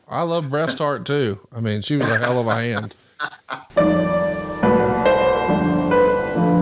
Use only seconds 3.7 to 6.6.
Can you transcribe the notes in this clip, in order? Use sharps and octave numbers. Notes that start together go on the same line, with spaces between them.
F2 D#3 G3 D5
C2 B2 G3 B4
C5
G1 F2 D3 G3
B4
F1 F2 D3 F3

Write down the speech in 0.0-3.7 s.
I love Bret Hart too. I mean, she was a hell of a hand.